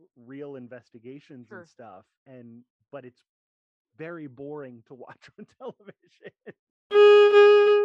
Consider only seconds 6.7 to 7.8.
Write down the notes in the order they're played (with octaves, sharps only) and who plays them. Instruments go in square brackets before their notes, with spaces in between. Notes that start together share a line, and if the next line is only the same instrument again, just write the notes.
[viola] G#4
G#4